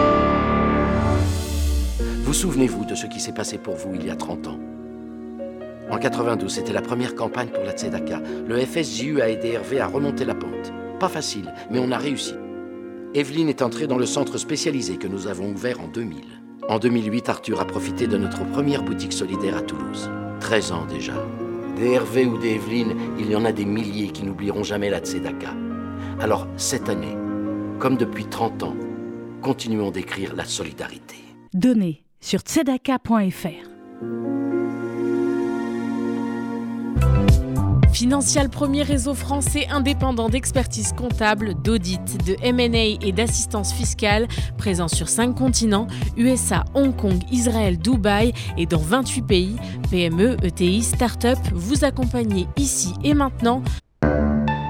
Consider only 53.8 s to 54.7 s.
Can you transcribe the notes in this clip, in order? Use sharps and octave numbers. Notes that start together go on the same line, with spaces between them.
D2
A5